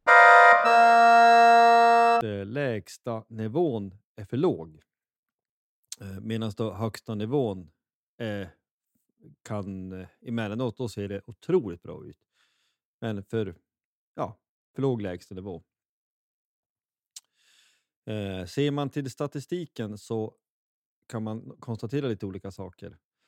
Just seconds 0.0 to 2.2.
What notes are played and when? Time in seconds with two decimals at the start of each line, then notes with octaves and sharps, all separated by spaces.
0.07 B4 C5 D5 D#5 F5 A#5
0.65 A#3 E6